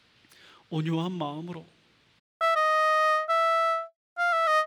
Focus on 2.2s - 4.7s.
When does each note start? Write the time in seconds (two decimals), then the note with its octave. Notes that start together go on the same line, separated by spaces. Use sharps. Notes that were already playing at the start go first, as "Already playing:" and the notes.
2.41 E5
2.56 D#5
3.30 E5
4.18 F5
4.33 E5
4.47 D#5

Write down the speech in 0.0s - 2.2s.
온유한 마음으로